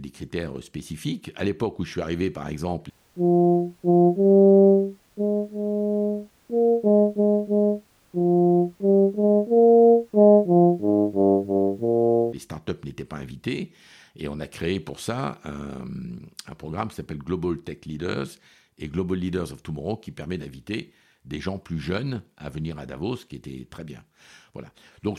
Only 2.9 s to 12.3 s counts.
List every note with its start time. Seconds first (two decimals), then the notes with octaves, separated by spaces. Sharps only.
3.19 F3
3.85 F3
4.18 G3
5.18 G#3
5.51 G#3
6.51 A#3
6.84 G#3
7.17 G#3
7.49 G#3
8.16 F3
8.82 G3
9.16 G#3
9.49 A#3
10.15 G#3
10.48 F3
10.81 G#2
11.15 G2
11.47 G2
11.81 A#2